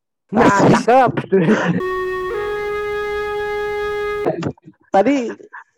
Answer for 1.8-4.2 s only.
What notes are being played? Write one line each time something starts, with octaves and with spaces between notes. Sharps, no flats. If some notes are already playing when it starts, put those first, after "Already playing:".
Already playing: F#4
A#4
G#4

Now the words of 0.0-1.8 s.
Nah, cakep.